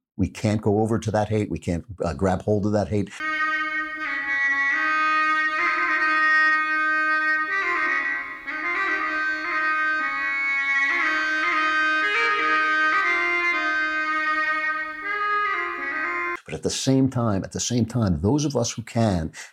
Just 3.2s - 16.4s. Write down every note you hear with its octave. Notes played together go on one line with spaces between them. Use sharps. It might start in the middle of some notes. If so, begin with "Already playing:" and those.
Already playing: D#4
D#4
C#4
C#4
C#4
D#4
D#4
F4
D#4
F4
D#4
D#4
D#4
G4
F4
D#4
C#4
C#4
D#4
F4
G4
D#4
D#4
F4
D#4
C#4
F4
D#4
F4
D#4
G#4
A#4
G#4
D#4
G4
F4
F4
D#4
G#4
G4
F4
C#4
D#4
F4